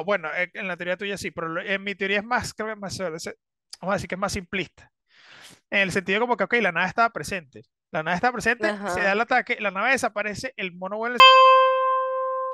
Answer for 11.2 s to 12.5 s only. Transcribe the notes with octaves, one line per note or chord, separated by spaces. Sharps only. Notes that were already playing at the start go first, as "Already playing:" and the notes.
Already playing: C5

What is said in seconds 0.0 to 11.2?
bueno, eh, en la teoría tuya sí, pero en mi teoría es más, creo que es más, eh, se- vamos a decir que es más simplista, en el sentido como que, ok, la nave estaba presente, la nave está presente, se da el ataque, la nave desaparece, el mono vuelve a